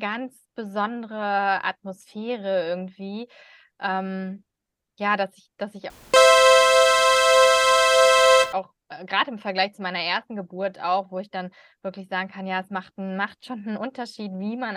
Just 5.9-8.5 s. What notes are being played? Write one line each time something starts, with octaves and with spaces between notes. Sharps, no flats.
C5 E5